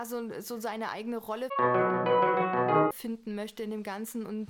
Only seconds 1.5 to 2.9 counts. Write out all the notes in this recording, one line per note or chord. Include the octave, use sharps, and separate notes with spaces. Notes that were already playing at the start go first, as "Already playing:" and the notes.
Already playing: C#5
B2
F#3
B2
F#3 B4
F#3
F#3 F#4
B2
D#3 G#4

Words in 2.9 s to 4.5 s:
finden möchte in dem Ganzen und